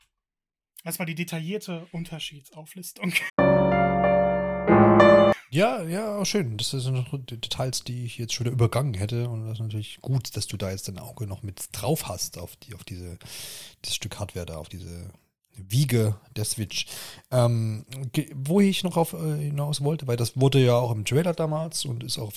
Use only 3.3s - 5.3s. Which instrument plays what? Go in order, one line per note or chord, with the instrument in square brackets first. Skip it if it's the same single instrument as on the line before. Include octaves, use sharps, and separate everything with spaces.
[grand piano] C#2 C#3 F#3 D5
F5
D5
A1 A2 F3 G#3
D5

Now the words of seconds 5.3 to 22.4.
Ja, ja, schön. Das sind Details, die ich jetzt schon wieder übergangen hätte. Und das ist natürlich gut, dass du da jetzt dein Auge noch mit drauf hast auf die, auf diese, das Stück Hardware da, auf diese Wiege der Switch. Ähm, wo ich noch auf äh, hinaus wollte, weil das wurde ja auch im Trailer damals und ist auch auf